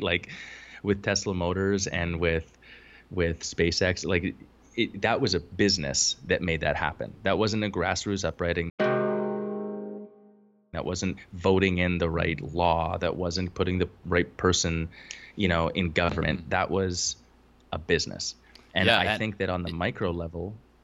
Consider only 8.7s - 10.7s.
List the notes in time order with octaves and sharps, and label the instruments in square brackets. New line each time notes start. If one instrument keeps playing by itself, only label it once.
[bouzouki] C3 D#3 [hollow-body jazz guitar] G#3 F#4 G5